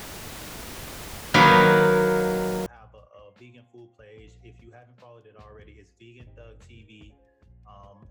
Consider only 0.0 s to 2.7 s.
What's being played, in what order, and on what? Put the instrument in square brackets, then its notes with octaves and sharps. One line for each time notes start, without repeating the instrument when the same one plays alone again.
[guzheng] D#3 F#3 A#3 B4